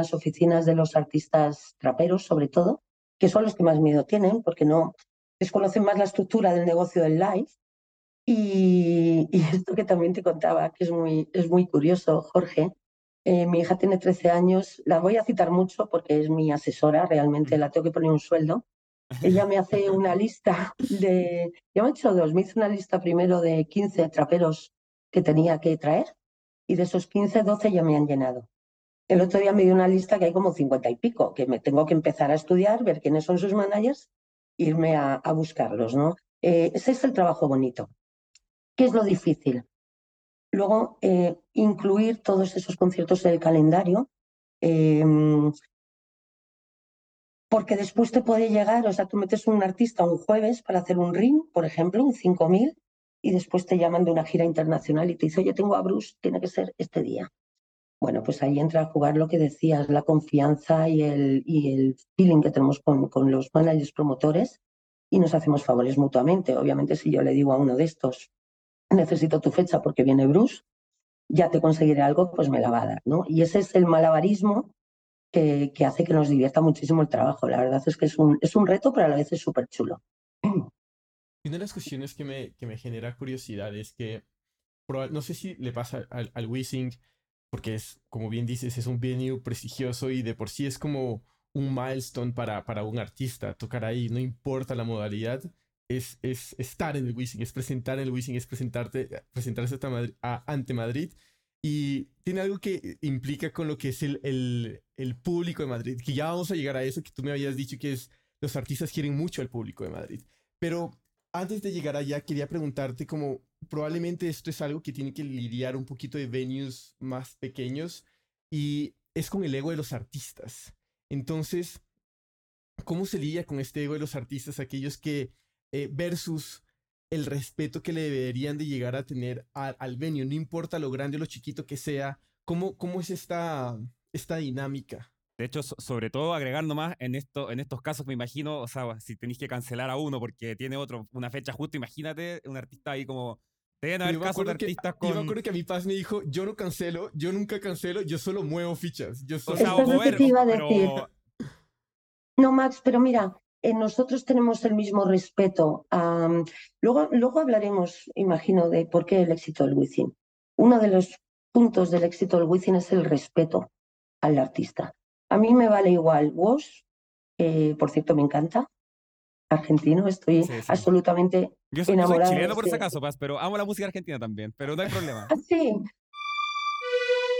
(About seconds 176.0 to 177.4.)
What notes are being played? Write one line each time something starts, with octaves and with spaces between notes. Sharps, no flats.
D6
B4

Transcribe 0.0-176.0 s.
las oficinas de los artistas traperos, sobre todo, que son los que más miedo tienen, porque no desconocen más la estructura del negocio del live. Y, esto que también te contaba, que es muy, es muy curioso, Jorge. Eh, mi hija tiene 13 años, la voy a citar mucho porque es mi asesora, realmente la tengo que poner un sueldo. Ella me hace una lista de, ya me he hecho dos, me hizo una lista primero de 15 traperos que tenía que traer y de esos 15, 12 ya me han llenado. El otro día me dio una lista que hay como 50 y pico, que me tengo que empezar a estudiar, ver quiénes son sus managers, irme a, buscarlos, ¿no? Eh, ese es el trabajo bonito. ¿Qué es lo difícil? Luego, eh, incluir todos esos conciertos en el calendario, em, porque después te puede llegar, o sea, tú metes un artista un jueves para hacer un ring, por ejemplo, un 5000, y después te llaman de una gira internacional y te dice, oye, tengo a Bruce, tiene que ser este día. Bueno, pues ahí entra a jugar lo que decías, la confianza y el, y el feeling que tenemos con, los managers promotores y nos hacemos favores mutuamente. Obviamente, si yo le digo a uno de estos, necesito tu fecha porque viene Bruce, ya te conseguiré algo, pues me la va a dar, ¿no? Y ese es el malabarismo que, hace que nos divierta muchísimo el trabajo. La verdad es que es un, es un reto, pero a la vez es súper chulo. Una de las cuestiones que me, que me genera curiosidad es que, no sé si le pasa al, al Wissing, porque es, como bien dices, es un venue prestigioso y de por sí es como un milestone para, para un artista. Tocar ahí, no importa la modalidad, es, es estar en el Wissing, es presentar en el Wissing, es presentarte, presentarse ante Madrid y tiene algo que implica con lo que es el, el, público de Madrid, que ya vamos a llegar a eso, que tú me habías dicho que es, los artistas quieren mucho al público de Madrid. Pero antes de llegar allá, quería preguntarte como, probablemente esto es algo que tiene que lidiar un poquito de venues más pequeños y es con el ego de los artistas. Entonces, ¿cómo se lidia con este ego de los artistas, aquellos que eh, versus el respeto que le deberían de llegar a tener al venue, no importa lo grande o lo chiquito que sea, ¿cómo, cómo es esta, esta dinámica? De hecho, sobre todo agregar nomás en, esto, en estos casos, me imagino, o sea, si tenéis que cancelar a uno porque tiene otro, una fecha justa, imagínate un artista ahí como... Deben haber casos de artistas con... Yo me acuerdo que a mi paz me dijo, yo no cancelo, yo nunca cancelo, yo solo muevo fichas. Yo solo... O sea, pero... No, Max, pero mira, eh, nosotros tenemos el mismo respeto. luego, luego hablaremos, imagino, de por qué el éxito del Wizzing. Uno de los puntos del éxito del Wizzing es el respeto al artista. A mí me vale igual Wash, eh, por cierto, me encanta, argentino, estoy absolutamente Yo soy, enamorada. Soy chileno por ese caso, Paz, pero amo la música argentina también, pero no hay problema. ¿Ah, sí?